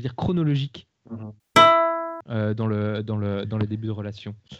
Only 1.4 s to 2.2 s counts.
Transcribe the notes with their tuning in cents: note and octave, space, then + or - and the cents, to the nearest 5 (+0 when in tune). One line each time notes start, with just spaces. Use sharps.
E4 +10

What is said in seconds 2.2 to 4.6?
Euh, dans, le, dans, le, dans les débuts de relation.